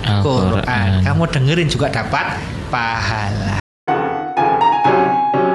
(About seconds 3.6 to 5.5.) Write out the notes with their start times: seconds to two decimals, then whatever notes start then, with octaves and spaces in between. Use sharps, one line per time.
3.87 F1 D#2 C#3 F3 F#5
4.37 F1 D#2 C#3 F3 G#5
4.61 A#5
4.72 G#5
4.84 C2 C3 F#3 C#4 G#5
5.34 C3 F#3 C#4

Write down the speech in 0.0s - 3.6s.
Quran. Quran. Kamu dengerin juga dapat pahala.